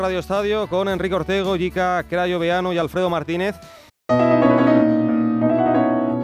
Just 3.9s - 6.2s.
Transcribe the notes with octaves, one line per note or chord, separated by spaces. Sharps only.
B2 D#5
E4 E5
D#4 D#5
B2 C#4 C#5
B4
C#4 C#5
D#4 D#5
A#2
A#2
B2 D#4 D#5
E4 E5
F#4 F#5
D#4 D#5
B2 C#4 C#5
B2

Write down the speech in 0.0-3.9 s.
Radio Estadio con Enrique Ortego, Yica Crayo Veano y Alfredo Martínez.